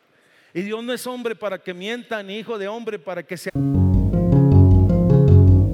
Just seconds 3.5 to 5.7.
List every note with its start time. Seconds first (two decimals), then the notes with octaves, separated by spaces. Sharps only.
3.55 C#3
3.74 F#2
3.94 G#1
4.13 F3
4.32 C#3
4.52 F#2
4.71 G#1
4.89 F3
5.10 C#3
5.28 F#2
5.47 G#1